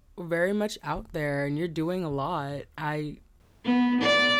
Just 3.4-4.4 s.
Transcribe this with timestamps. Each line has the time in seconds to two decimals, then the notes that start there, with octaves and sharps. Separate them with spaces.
3.65 B3
4.01 D5